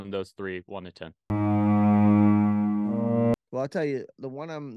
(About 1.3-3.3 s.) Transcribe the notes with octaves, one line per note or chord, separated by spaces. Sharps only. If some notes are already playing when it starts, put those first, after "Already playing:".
Already playing: G#2
A#2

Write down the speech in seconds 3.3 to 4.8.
Well, I'll tell you, the one I'm